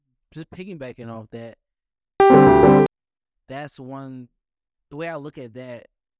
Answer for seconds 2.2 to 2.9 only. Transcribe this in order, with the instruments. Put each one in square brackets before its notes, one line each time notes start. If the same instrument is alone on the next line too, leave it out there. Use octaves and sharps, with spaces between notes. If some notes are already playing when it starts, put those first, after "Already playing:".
Already playing: [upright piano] G4
D3 G3 C4
D2
D3 G3 C4